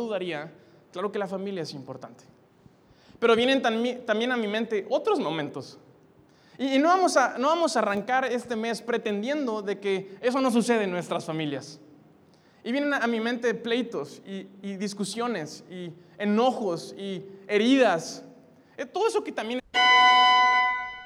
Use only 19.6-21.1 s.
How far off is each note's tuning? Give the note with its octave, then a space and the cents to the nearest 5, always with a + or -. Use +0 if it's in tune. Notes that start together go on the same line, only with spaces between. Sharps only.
F#5 +0 B5 +25